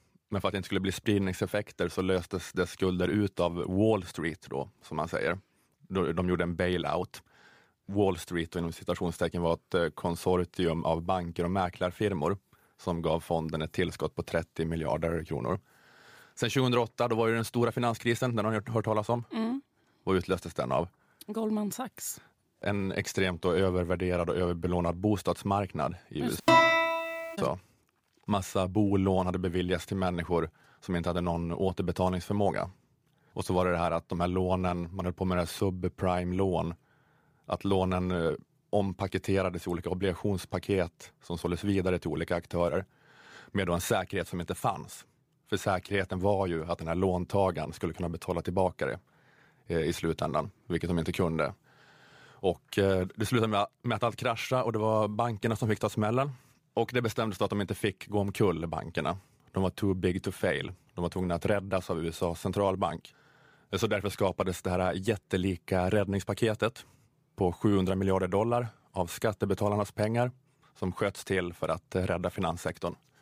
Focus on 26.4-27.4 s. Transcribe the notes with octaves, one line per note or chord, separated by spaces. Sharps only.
E4